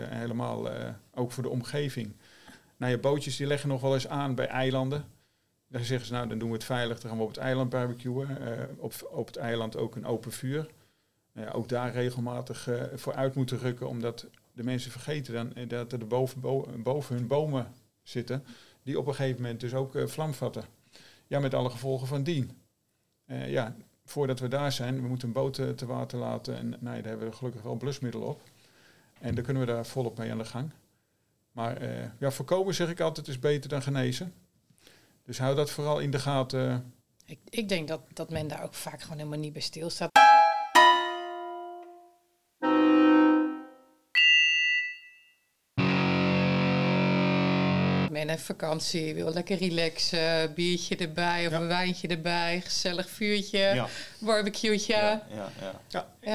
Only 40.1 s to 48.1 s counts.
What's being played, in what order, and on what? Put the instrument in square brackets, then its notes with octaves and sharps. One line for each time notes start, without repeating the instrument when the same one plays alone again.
[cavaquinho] E5 G5 G#5
F4 D#5 B5 D#6
[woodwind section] B2 F3 C4 D#4
[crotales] B6 E7 F7
[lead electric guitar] C#3 F#3